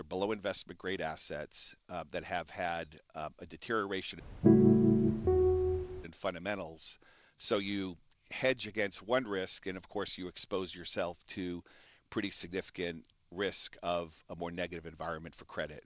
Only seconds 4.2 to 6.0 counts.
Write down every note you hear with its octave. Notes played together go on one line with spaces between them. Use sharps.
A2 C#3 G3 A3 E4 F#4
E2 F#4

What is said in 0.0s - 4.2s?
below investment grade assets uh, that have had uh, a deterioration